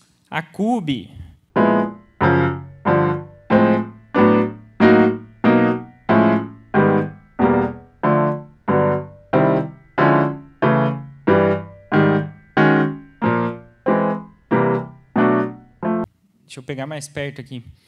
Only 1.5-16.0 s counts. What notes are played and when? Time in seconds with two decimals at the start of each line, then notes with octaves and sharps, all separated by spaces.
1.56 A#2 F3 G#3 B3 E4
2.21 F#2 C#3 F3
2.85 G2 D3 F3
3.50 A2 F3 G#3 C4
4.14 A2 F#3 B3 D4
4.80 A2 F#3 A#3 D#4 F#4
5.44 B2 F#3 A#3 D#4
6.09 A2 F3 G#3 C#4 E4
6.74 G#2 D#3 G3 B3
7.39 E2 B2 G3 A#3
8.03 D3 F3 A3
8.68 G2 D3 F#3 B3
9.33 C3 D#3 G3 C4 E4
9.98 D3 F3 G#3 C#4 E4
10.62 C#3 E3 A3
11.27 G2 E3 G3
11.92 G#2 D#3 G3
12.57 D#3 G#3 C#4 F#4
13.22 A#2 F3 A#3
13.86 E3 G#3 C4
14.51 C3 E3 G3 A#3
15.16 B2 F#3 A3 D4 F#4
15.83 F3 A3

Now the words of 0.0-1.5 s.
Acube,